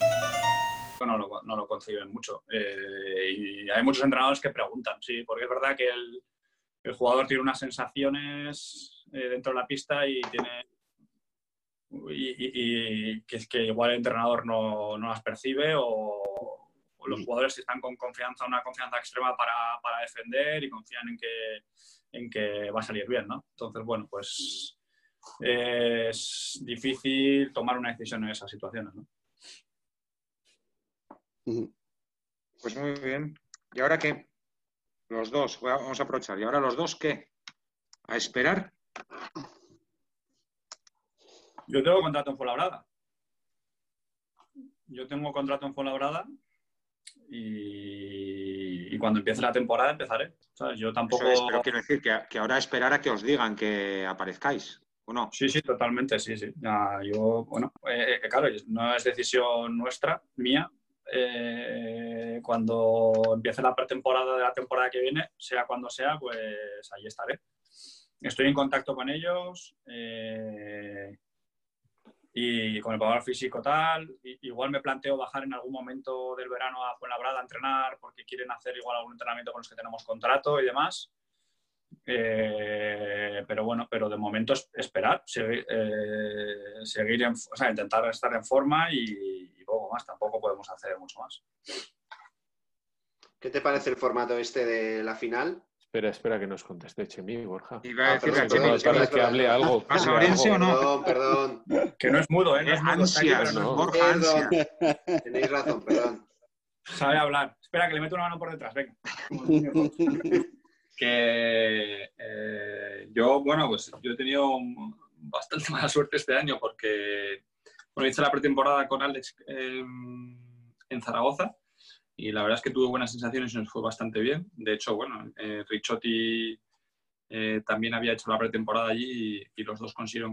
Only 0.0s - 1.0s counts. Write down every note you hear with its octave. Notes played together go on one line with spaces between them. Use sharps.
E5
F#5
D5
F5
A#5